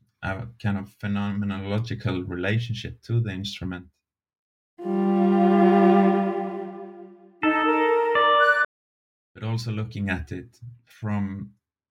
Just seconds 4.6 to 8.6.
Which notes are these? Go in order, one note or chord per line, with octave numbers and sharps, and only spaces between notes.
G3 F4
D#4 A4
A#4
D5
F#6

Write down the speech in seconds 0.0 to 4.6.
a kind of phenomenological relationship to the instrument